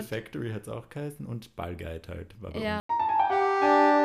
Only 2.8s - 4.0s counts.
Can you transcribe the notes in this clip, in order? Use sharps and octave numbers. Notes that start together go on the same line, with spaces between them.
A#5
A5
G#5
G5
G4 F#5
D4 G#5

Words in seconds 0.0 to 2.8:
The Factory hat es auch geheißen und Ballguide halt war bei Ja.